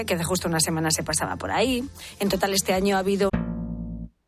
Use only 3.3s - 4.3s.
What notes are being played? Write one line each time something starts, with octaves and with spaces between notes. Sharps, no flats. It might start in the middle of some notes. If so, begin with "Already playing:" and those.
A1 F3 A#3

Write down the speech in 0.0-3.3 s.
que hace justo una semana se pasaba por ahí. En total este año ha habido